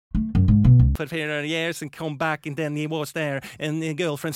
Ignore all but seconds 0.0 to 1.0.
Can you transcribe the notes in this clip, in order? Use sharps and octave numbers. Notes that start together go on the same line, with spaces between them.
A3
F#2
G#2
B2
C#2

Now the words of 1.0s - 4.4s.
for years and come back and then he was there and girlfriend